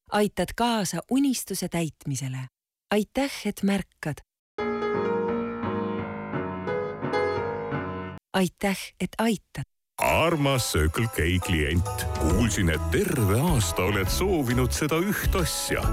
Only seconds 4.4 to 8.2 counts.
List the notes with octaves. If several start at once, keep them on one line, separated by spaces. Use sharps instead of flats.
A#1 G#4
G#4
G#2 F#3 A#3
A#4
A#1
G#2 F#3 A#3
G#1
F#2 D3 F#3
G#1 G#4 B4
F#2 D3 F#3
G#4 B4
G#1 A#4
F#2 D3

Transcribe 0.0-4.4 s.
aitad kaasa unistuse täitmisele. aitäh, et märkad